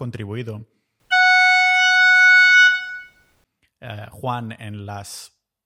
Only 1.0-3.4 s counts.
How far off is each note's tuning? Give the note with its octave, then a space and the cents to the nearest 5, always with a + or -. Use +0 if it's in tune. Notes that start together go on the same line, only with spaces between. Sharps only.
F#5 -5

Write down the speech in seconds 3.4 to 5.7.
eh, Juan en las,